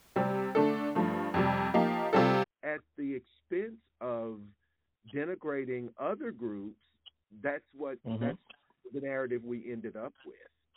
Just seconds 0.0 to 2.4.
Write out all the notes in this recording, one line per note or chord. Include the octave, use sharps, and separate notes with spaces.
C3 G3 C4
D3 A3 D4 A4
G2 F3 A3
F2 C3 G3
F3 A#3 D#4 G4
C3 G3 C4 F4 A4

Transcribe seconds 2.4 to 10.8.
at the expense of denigrating other groups, that's what Mhm. that's the narrative we ended up with.